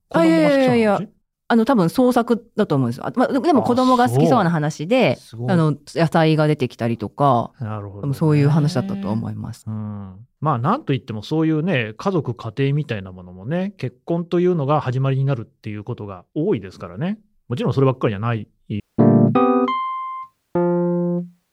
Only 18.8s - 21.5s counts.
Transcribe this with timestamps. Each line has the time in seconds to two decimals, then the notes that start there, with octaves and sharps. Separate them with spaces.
18.98 A#2 D3 G3 A3 A#3
19.35 B3 C4 G4 B4 D#6
19.68 C6
20.55 F3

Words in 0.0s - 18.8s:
子供あいやが好きそうな話？いやいやあの多分創作だと思うんですよ。あまあ、でも子供が好きそうな話で、あの、野菜が出てきたりとか、なるほど、多分そういう話だったと思います。うん。まあ、なんといってもそういうね、家族、家庭みたいなものもね、結婚というのが始まりになるっていうことが多いですからね。もちろんそればっかりじゃない